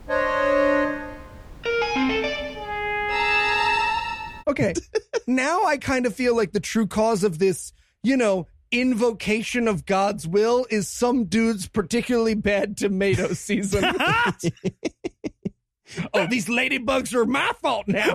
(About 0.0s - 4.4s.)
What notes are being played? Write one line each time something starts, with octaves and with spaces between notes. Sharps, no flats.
D4 C5 C#5 D#5
A#4
G#5
C4
A4
D5
G#4
A5 A#5 E6